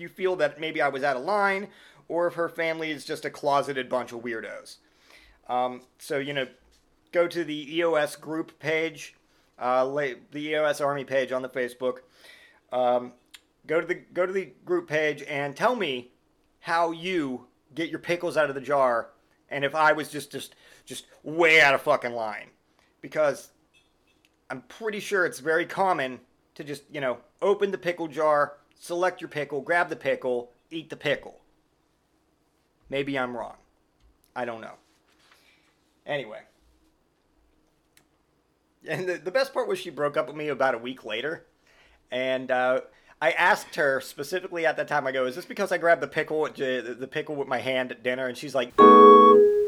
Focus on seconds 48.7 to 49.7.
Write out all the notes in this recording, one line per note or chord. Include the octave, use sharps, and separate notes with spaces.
A3 B3 D#4 G#4 C#6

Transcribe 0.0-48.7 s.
you feel that maybe I was out of line, or if her family is just a closeted bunch of weirdos. Um, so, you know, go to the EOS group page, uh, the EOS Army page on the Facebook. Um, go to the go to the group page and tell me how you get your pickles out of the jar and if I was just just just way out of fucking line. Because I'm pretty sure it's very common to just, you know, open the pickle jar, select your pickle, grab the pickle, eat the pickle. Maybe I'm wrong. I don't know. Anyway. And the, the best part was she broke up with me about a week later. And uh, I asked her specifically at that time. I go, "Is this because I grabbed the pickle, the pickle with my hand at dinner?" And she's like,